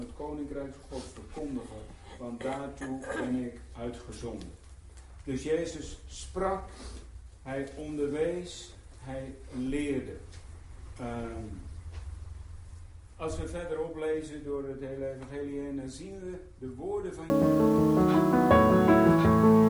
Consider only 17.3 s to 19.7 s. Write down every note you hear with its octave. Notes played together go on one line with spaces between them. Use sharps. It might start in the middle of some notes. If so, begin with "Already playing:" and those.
Already playing: D#3 A3 C#4
D#3
A3
D#3
F#3
E4
B3
A2 C#5
F#3
E4
E3
A2
A3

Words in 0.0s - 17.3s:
het koninkrijk God verkondigen, want daartoe ben ik uitgezonden. Dus Jezus sprak, hij onderwees, hij leerde. Uh, als we verder oplezen door het hele evangelie heen, dan zien we de woorden van